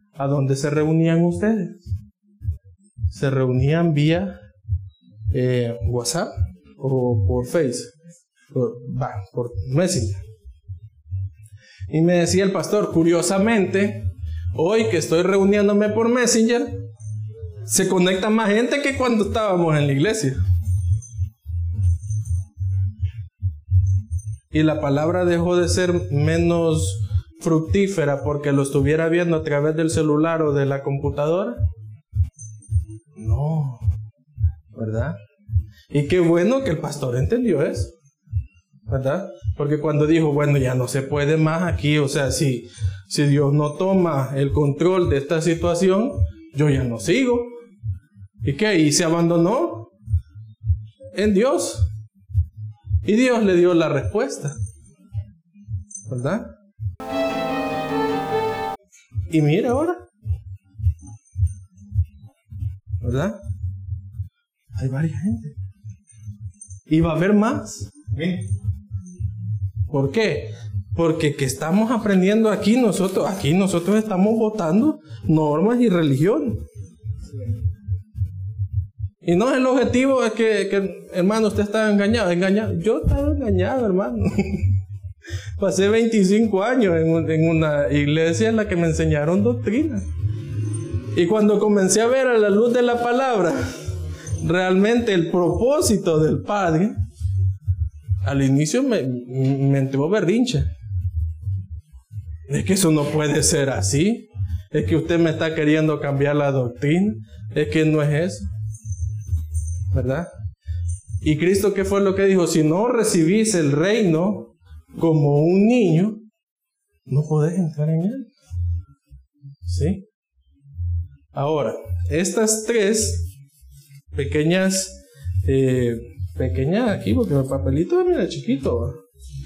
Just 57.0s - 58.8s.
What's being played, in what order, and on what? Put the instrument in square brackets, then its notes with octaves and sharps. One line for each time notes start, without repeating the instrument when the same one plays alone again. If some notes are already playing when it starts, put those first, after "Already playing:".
Already playing: [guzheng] A3 C4 E4
[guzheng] F#2 [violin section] E5
[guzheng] E3 A3 C4 E4
[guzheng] F#2 [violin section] D#5
[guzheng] D#3 G3 D#4
[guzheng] F#2 [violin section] A4
[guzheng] D#3 G3 D#4
[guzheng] A2 [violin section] A4
[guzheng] G3 D#4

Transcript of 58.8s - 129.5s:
Y mira ahora. ¿Verdad? Hay varias gente. Y va a haber más. ¿Por qué? Porque que estamos aprendiendo aquí nosotros, aquí nosotros estamos votando normas y religión. Y no el objetivo es que, hermano, usted está engañado, engañado. Yo estaba engañado, hermano. Pasé 25 años en, en, una iglesia en la que me enseñaron doctrina. Y cuando comencé a ver a la luz de la palabra, realmente el propósito del Padre, al inicio me, me entró berrinche. Es que eso no puede ser así. Es que usted me está queriendo cambiar la doctrina. Es que no es eso. ¿Verdad? Y Cristo, ¿qué fue lo que dijo? Si no recibís el reino como un niño, no podés entrar en él. ¿Sí? Ahora, estas tres pequeñas eh, pequeña aquí, porque el papelito es chiquito.